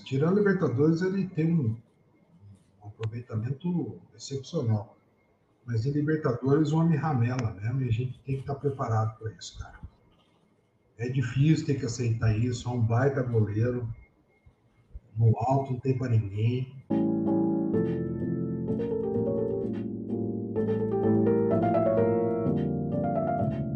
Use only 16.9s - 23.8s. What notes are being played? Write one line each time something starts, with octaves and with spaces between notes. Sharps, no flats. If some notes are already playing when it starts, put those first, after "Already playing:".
Already playing: A1 A2 E3 G3 C#4
A1 A2 E3 G3 C#4
F1 F2 E3 A4
F1 F2 E3
A#1 A#2 A3 C#4 A4
A#4
A4
G4
A#1 A#2 A3 C#4 A#4
C#5
A4
G4
A2 G3 A#3 C#4 F4
A2 G3 A#3 C#4 F4
A1 A2 G3 A4
A4
A4
G4
A1 A2 G3 A4
A#4
A#1 A2 F3 E5
F5
E5
C#5
A#1 A2 F3 A#4
F2 D3 G3 A#3
F2 D3 G3 A#3 D5
F5
E5
F5
E1 D2 C#3 E3 E5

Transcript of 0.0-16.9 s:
Tirando Libertadores, ele tem um, um aproveitamento excepcional. Mas em Libertadores, o homem ramela mesmo e a gente tem que estar preparado para isso, cara. É difícil ter que aceitar isso. É um baita goleiro. No alto não tem para ninguém.